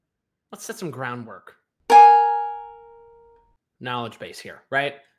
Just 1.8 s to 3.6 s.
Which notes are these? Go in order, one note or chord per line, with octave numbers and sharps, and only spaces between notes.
A#4 G#5